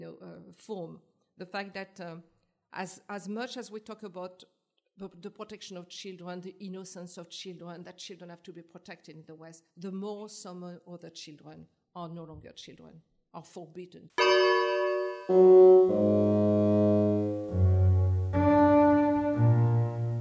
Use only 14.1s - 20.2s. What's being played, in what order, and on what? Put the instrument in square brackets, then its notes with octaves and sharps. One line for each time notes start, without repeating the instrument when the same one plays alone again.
[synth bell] F#4 A#4 D5 B5 C#6
[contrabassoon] F#3
G#2
[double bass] F#2
D4
A#2